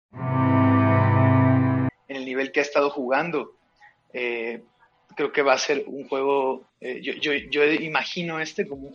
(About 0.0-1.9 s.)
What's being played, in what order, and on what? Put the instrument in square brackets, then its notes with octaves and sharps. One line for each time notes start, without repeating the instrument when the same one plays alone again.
[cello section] G#2 C3 E3